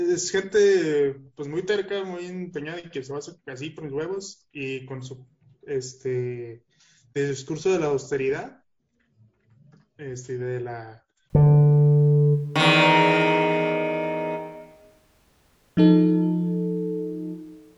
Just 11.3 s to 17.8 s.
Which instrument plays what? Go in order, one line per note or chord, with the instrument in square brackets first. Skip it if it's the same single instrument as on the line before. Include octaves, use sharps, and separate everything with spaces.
[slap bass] D3
[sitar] E2 D#3
[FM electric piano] F3 D#4 A4